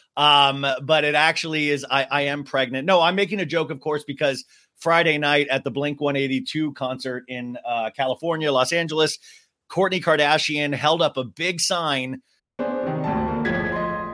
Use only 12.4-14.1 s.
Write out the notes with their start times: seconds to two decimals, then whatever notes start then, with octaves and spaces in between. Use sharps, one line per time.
12.59 B3 D4 G#4 C5
12.83 C3 D#3
13.04 G#1 D2 A5
13.28 D3 A#3
13.45 G1 A2 F3 G#3 G#6 B6
13.72 D#5 C6